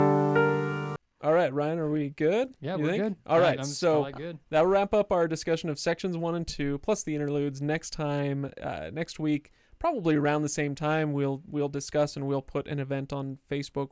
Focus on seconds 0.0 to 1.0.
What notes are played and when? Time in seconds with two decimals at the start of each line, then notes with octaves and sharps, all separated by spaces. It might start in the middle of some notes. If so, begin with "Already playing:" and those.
Already playing: D3 G3 D4 A4
0.35 A#4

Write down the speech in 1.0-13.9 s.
All right, Ryan, are we good? Yeah, You we're think? good. All I- right, I'm so good. that'll wrap up our discussion of sections one and two, plus the interludes. Next time, uh, next week, probably around the same time, we'll we'll discuss and we'll put an event on Facebook.